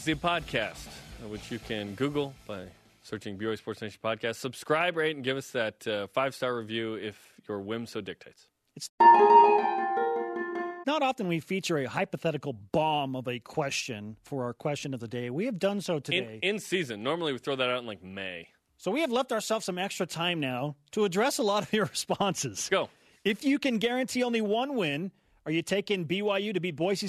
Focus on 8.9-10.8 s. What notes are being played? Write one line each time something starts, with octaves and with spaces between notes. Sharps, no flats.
F4 A#5
G#4 G#5
A#5
G#4
G#5
F4 G5
F4
A#4
F4
F4
F4